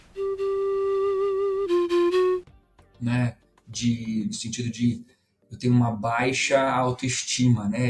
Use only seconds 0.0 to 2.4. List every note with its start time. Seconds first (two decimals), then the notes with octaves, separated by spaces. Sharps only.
0.16 G4
0.37 G4
1.68 F4
1.89 F4
2.11 F#4